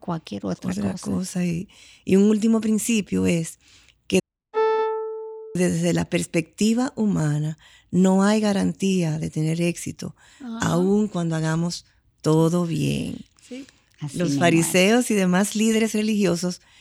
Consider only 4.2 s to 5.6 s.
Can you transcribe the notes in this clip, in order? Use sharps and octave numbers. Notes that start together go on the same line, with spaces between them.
A4